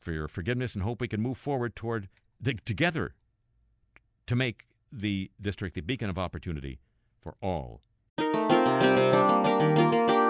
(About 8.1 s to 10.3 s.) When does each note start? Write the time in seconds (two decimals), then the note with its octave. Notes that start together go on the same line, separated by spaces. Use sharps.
8.18 D#4 A#4
8.34 A3
8.50 C4 F4 A#4
8.66 C3
8.81 G3 C4 G4
8.97 C3
9.13 G3 D4
9.29 A#3
9.44 D4 G4 A#4
9.60 D#3
9.76 A#3 F4 A#4
9.92 A#3
10.08 D4 G4 A#4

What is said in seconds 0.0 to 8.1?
for your forgiveness and hope we can move forward toward together to make the district the beacon of opportunity for all